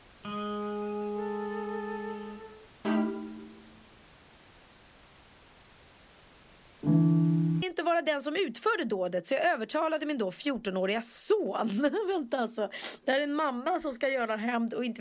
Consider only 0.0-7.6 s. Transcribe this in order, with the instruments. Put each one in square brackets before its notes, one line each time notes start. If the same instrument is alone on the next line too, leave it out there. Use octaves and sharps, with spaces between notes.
[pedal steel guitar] G#3 [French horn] G#4
[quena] A4
[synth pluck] A3 D#4 E4 G4 B5 F6
[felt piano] D3 E3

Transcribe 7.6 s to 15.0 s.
inte vara den som utförde dådet så jag övertalade min då 14-åriga son. Vänta alltså. Det här är en mamma som ska göra hämnd och inte